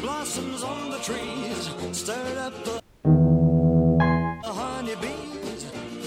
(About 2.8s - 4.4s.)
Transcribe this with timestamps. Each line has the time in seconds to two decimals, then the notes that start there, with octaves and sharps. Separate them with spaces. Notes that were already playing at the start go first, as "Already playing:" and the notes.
3.05 E2 D#3
4.00 G#5 C6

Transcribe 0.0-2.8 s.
blossoms on the trees stirred up the